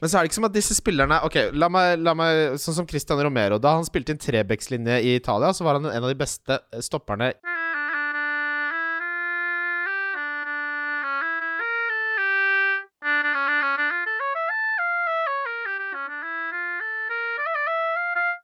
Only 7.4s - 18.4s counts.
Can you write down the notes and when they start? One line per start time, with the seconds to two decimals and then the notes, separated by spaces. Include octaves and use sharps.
7.46 F4
7.55 E4
7.74 D4
7.89 E4
7.94 D4
8.13 D4
8.71 E4
9.00 F4
9.86 G4
10.15 D4
10.44 D4
11.03 C#4
11.22 E4
11.41 E4
11.60 A#4
11.90 A4
12.18 G4
13.04 D4
13.23 D4
13.34 C#4
13.48 D4
13.62 C#4
13.77 D4
13.91 F4
14.06 A4
14.20 C#5
14.35 E5
14.49 A5
14.78 F5
15.07 E5
15.27 C#5
15.46 A#4
15.66 G4
15.79 G4
15.94 C#4
16.08 D4
16.23 E4
16.52 F4
16.80 A4
17.09 A#4
17.38 D5
17.46 E5
17.55 D5
17.67 E5
17.96 F5
18.15 F5